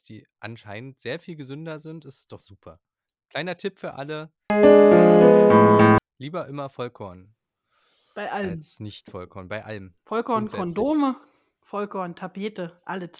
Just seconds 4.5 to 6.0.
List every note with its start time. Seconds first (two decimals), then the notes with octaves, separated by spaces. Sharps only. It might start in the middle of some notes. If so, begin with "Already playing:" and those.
Already playing: G#3 G#4
4.63 D4
4.91 F3
5.21 B3
5.50 A2
5.79 A2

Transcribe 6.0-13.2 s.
lieber immer Vollkorn Bei allem. als nicht Vollkorn, bei allem. Vollkorn. Kondome, Vollkorn Tapete, alles.